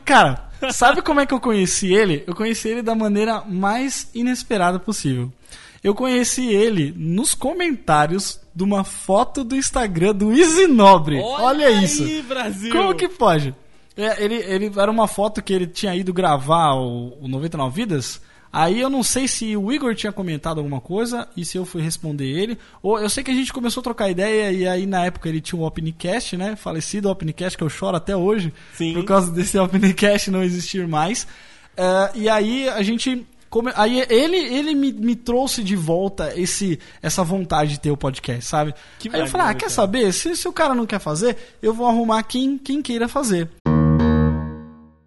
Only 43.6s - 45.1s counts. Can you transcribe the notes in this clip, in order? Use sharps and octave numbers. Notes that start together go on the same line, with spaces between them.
D#2
D#2